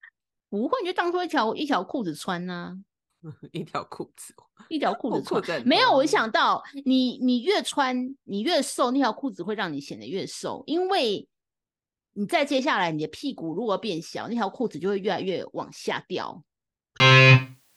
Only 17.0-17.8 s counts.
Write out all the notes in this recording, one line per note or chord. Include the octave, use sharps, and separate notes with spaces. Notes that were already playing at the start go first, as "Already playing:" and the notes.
Already playing: C3